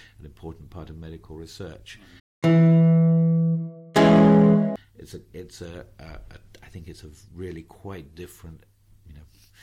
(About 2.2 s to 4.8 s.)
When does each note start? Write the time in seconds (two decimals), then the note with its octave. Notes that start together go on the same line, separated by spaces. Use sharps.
2.44 E3
3.96 E3 G#3 C#4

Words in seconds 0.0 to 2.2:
an important part of medical research.